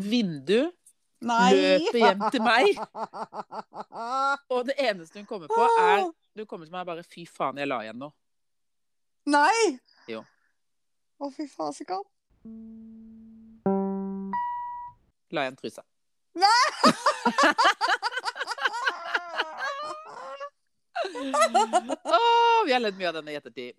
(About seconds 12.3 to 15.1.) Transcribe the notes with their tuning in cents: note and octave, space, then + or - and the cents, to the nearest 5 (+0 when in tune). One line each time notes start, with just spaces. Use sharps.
A3 +25
G3 -15
B5 -35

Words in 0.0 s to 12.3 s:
vindu, Nei! løper hjem til meg. Og det eneste hun kommer på, er Du kommer til meg bare 'fy faen, jeg la igjen noe'. Nei! Jo. Å, fy fasikan.